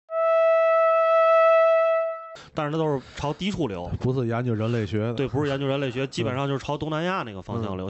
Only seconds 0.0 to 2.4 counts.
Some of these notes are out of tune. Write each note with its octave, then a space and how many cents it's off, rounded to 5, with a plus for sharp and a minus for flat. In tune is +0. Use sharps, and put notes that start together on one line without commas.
E5 -10